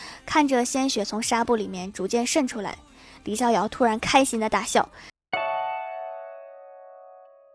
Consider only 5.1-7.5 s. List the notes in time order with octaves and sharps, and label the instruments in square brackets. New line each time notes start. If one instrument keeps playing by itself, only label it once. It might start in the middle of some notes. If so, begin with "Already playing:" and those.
[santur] C#5 D#5 E5 [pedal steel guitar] F#5 A5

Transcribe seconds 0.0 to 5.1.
看着鲜血从纱布里面逐渐渗出来，李逍遥突然开心的大笑，